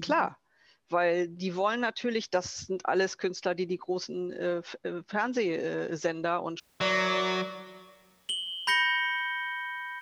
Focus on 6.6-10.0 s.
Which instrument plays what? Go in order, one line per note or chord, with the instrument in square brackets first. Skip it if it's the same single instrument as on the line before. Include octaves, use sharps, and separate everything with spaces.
[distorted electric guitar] F#3 [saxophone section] E4 A#4 D5
[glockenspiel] F#7 G7
B5 G6 A#6 C#7 G7